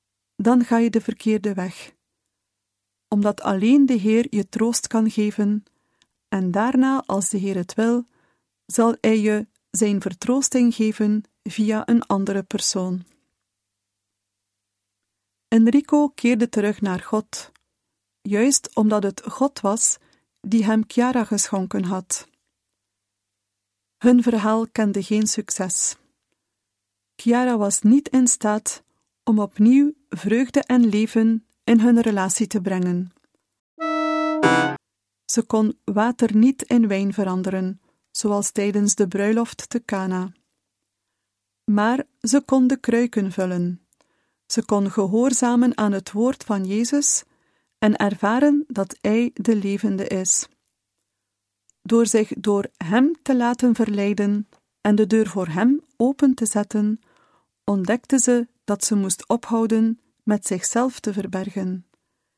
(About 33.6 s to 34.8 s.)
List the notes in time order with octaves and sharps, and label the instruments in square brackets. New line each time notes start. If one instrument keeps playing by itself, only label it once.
[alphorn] D#4 [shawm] E5
[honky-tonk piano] C#3 F3 C4 [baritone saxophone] E3 [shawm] F#5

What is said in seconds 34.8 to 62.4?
Ze kon water niet in wijn veranderen, zoals tijdens de bruiloft te Cana. Maar ze kon de kruiken vullen ze kon gehoorzamen aan het woord van Jezus en ervaren dat Hij de levende is. Door zich door Hem te laten verleiden en de deur voor Hem open te zetten, ontdekte ze dat ze moest ophouden met zichzelf te verbergen.